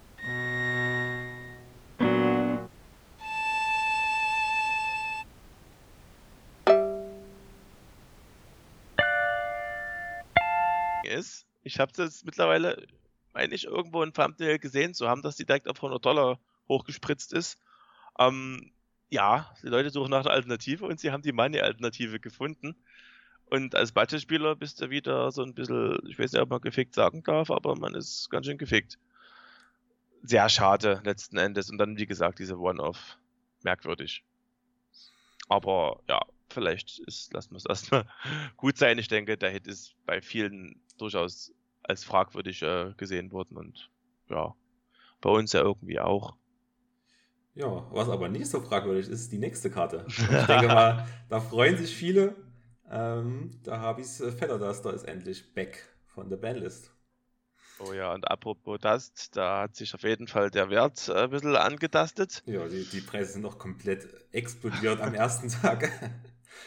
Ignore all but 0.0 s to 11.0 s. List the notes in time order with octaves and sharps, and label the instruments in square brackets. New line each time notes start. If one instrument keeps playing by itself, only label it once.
[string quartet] B2 A#6
[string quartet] A#2 F#3 [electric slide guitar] B3 D4 F#4
[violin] A5 E7
[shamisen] G3 E5
[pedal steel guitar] D5 F5 F#6
F5 A5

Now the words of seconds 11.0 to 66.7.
ist. Ich habe das mittlerweile, meine ich, irgendwo in Thumbnail gesehen zu haben, dass die direkt auf 100 Dollar hochgespritzt ist. Ähm, ja, die Leute suchen nach einer Alternative und sie haben die Money-Alternative gefunden. Und als Budgetspieler bist du wieder so ein bisschen, ich weiß nicht, ob man gefickt sagen darf, aber man ist ganz schön gefickt sehr schade letzten Endes. Und dann, wie gesagt, diese One-Off merkwürdig. Aber ja, vielleicht ist, lassen wir es erstmal gut sein. Ich denke, der Hit ist bei vielen durchaus als fragwürdig äh, gesehen worden und ja, bei uns ja irgendwie auch. Ja, was aber nicht so fragwürdig ist, ist die nächste Karte. Ich denke mal, da freuen sich viele. Ähm, da habe ich äh, Featherduster ist endlich back von der Bandlist. Oh ja, und apropos das, da hat sich auf jeden Fall der Wert äh, ein bisschen angetastet. Ja, die, die Preise sind noch komplett explodiert am ersten Tag.